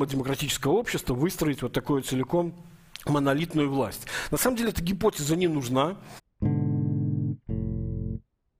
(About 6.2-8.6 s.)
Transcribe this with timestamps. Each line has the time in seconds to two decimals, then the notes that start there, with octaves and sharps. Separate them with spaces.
6.42 G#2 B2 D3
7.49 F1 A2